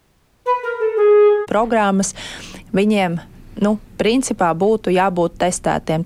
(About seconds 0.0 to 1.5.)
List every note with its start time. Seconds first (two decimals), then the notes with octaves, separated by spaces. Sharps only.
0.46 B4
0.63 A#4
0.80 A4
0.97 G#4